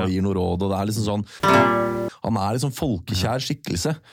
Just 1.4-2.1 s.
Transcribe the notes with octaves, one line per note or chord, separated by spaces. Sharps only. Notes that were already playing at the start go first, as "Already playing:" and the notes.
G3
C3
A#2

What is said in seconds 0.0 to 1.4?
og gir noe råd. og det er liksom sånn,